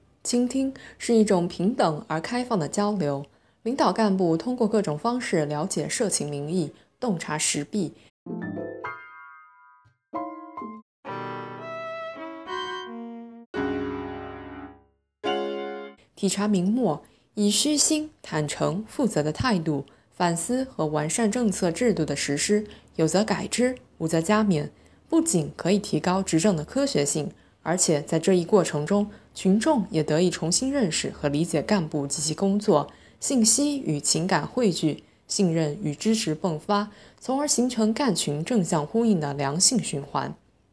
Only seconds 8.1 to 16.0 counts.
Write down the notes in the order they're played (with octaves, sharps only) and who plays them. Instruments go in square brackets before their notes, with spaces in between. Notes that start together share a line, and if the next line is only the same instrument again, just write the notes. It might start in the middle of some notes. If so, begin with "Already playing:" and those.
[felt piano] F3 A3
A#1 G#2 A6
E4 F#4 A4 B4 C5 E5
B5 C#6 D#6 F6 G6 C7
D#4 E4 C#5 F5 B5 C6
A3 C6
[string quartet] B2 D#3 G3 A4
E5
C#4 E4
F#4 B5 C6 G6
A#3
[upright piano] C#2 G2 G#3 F#4
G#3 C#4 F4 F#5 F7 F#7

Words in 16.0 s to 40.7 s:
体察民末，以虚心、坦诚、负责的态度。反思和完善政策制度的实施，有则改之，无则加勉，不仅可以提高执政的科学性，而且在这一过程中，群众也得以重新认识和理解干部及其工作，信息与情感汇聚，信任与支持迸发，从而形成干群正向呼应的良性循环。